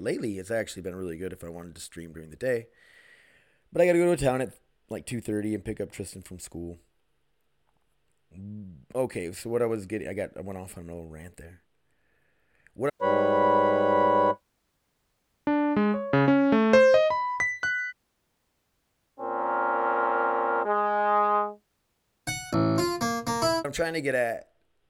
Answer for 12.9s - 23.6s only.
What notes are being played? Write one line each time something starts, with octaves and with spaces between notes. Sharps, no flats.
G#2 G3 B4 C#5 B5
D4
G#3
C#5
C#3
C#4
A3
C5
D#5
B5
B6
F#6
A#2 C4 C#4 A#4
G#3
F#5
A1
F4
A#3
A#3
E4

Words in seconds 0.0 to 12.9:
lately it's actually been really good if I wanted to stream during the day. But I got to go to town at like 2:30 and pick up Tristan from school. Okay, so what I was getting I got I went off on a little rant there. What